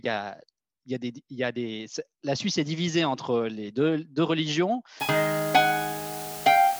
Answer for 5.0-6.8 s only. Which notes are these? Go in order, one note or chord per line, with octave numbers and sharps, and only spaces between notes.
G#5
D#3 G#3
F#5 G#5
F5 G5